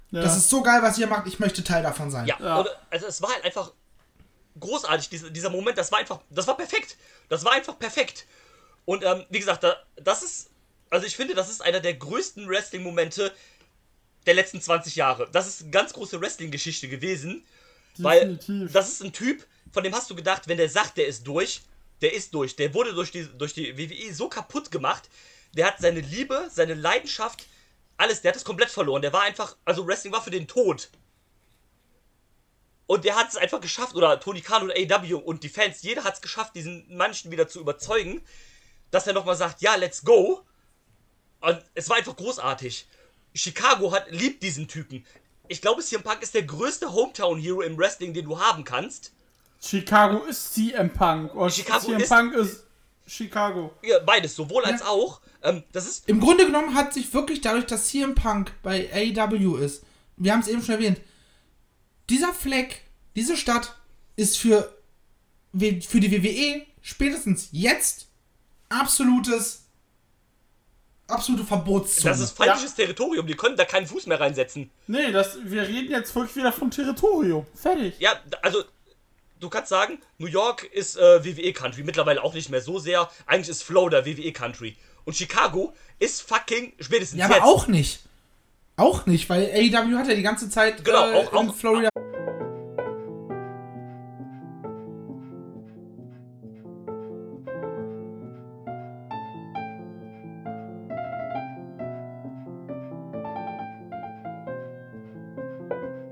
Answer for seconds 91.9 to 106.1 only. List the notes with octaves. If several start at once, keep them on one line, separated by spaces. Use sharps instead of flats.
A2 B4
E3 C5
B4
B2 A4
B4
A2 A4
E3
B2 G4
B2
C3
E3
A2 A4
E3
C3
F3
A2
F3
B2
A2
F3
A2 A4
F3
C3
C5
E3
A4
A2
F3
B2
B2 F5
A2 A5
E3
A2 G5
F3
A2
E3
A2 F5
F3
B2 E5
F5
E5
F5
E5
F5
C3 G5
F3
B2 E5
C3
F3
C3 D5
E3
A2 D5
A5
F3 G5
G5
A2 G5
F3
F5
A2 G5
E3 F5
B2 C5
A2
E3
C3 C5
F3
B4
C3 C5